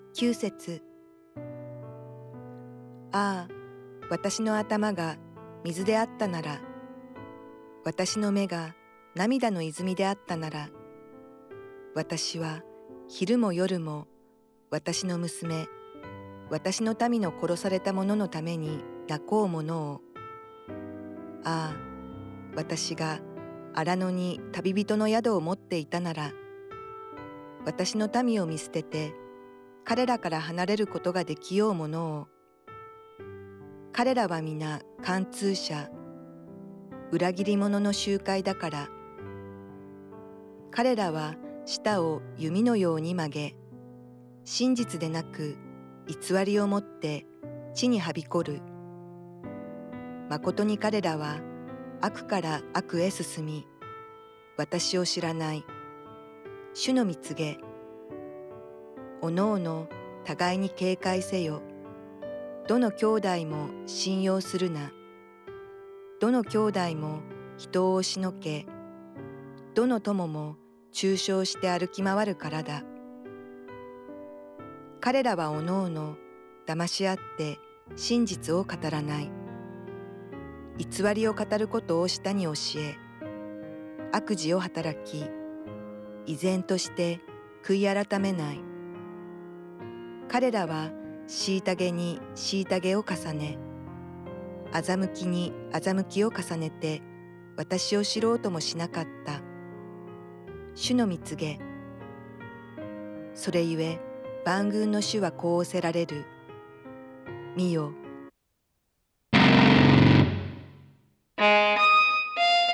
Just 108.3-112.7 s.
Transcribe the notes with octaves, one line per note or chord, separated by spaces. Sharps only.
C#2 F#2
G#3
D#6
F5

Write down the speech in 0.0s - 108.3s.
9節。ああ私の頭が水であったなら私の目が涙の泉であったなら私は昼も夜も私の娘私の民の殺された者のために泣こうものを。ああ私が荒野に旅人の宿を持っていたなら私の民を見捨てて彼らから離れることができようものを。彼らは皆貫通者裏切り者の集会だから彼らは舌を弓のように曲げ真実でなく偽りをもって地にはびこる。まことに彼らは悪から悪へ進み、私を知らない。主の蜜げ。おのおの互いに警戒せよ。どの兄弟も信用するな。どの兄弟も人を押しのけ、どの友も中傷して歩き回るからだ。彼らはおのおの騙し合って真実を語らない。偽りを語ることを下に教え、悪事を働き、依然として悔い改めない。彼らは虐げに虐げを重ね、欺きに欺きを重ねて私を知ろうともしなかった。主の蜜げ。それゆえ、万軍の主はこうおせられる。見よ、